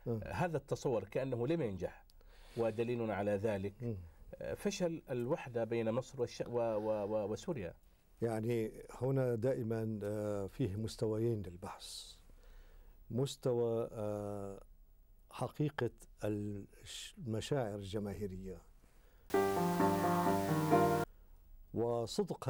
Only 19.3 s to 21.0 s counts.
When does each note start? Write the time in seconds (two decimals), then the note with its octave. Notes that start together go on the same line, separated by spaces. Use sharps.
19.34 G2 G4
19.56 F3
19.80 G2
20.03 F3
20.26 G2
20.48 D#3
20.71 G2 F4 A#4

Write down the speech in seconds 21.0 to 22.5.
وصدق